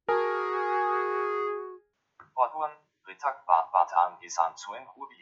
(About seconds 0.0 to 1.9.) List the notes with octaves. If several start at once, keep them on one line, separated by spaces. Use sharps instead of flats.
F#4 G#4 A#4 A5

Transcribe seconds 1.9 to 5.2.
Orduan, ritak bat batan isan zuen